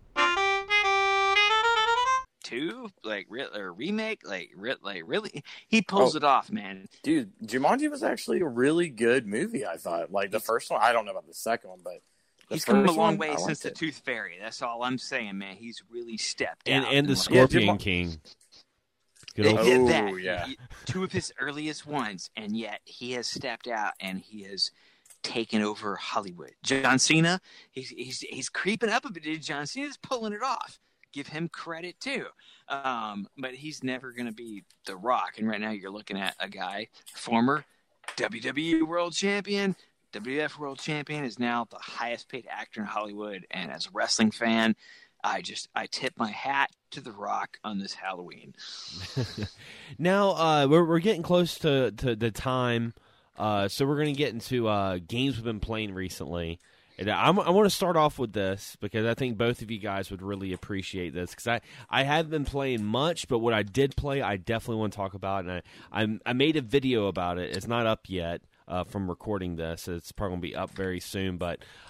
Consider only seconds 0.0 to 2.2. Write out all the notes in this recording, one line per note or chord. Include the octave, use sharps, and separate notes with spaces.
C4 D4 F4
G4
G#4
G4
G#4
A4
A#4
A4
A#4
B4
C5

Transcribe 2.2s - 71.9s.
Two, like re- or remake, like re- like really, he pulls Oh. it off, man. Dude, Jumanji was actually a really good movie. I thought. Like the first one, I don't know about the second one, but the He's come a long one, way I since the. Tooth Fairy. That's all I'm saying, man. He's really stepped and out. and the like- Yeah, Scorpion King. Good old- Oh, that. yeah. Two of his earliest ones, and yet he has stepped out and he has taken over Hollywood. John Cena, he's he's he's creeping up a bit. John Cena's pulling it off. Give him credit too, um, but he's never going to be The Rock. And right now, you're looking at a guy, former WWE World Champion, WWF World Champion, is now the highest paid actor in Hollywood. And as a wrestling fan, I just I tip my hat to The Rock on this Halloween. Now uh, we're we're getting close to to the time, uh, so we're going to get into uh, games we've been playing recently. And I'm, I want to start off with this because I think both of you guys would really appreciate this because I, I haven't been playing much, but what I did play, I definitely want to talk about, and I I'm, I made a video about it. It's not up yet uh, from recording this. It's probably going to be up very soon, but